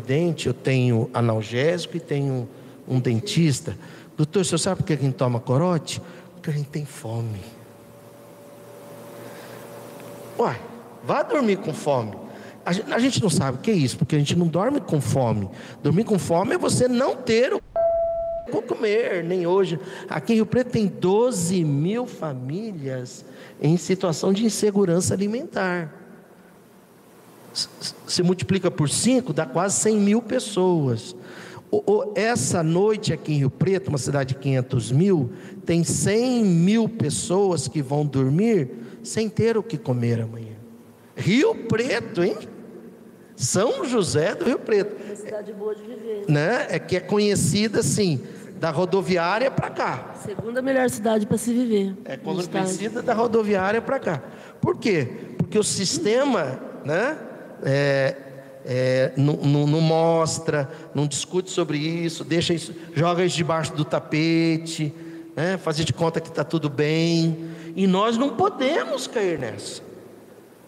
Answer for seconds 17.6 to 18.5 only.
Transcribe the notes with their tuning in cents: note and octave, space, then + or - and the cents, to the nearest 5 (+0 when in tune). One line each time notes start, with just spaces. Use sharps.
E5 +25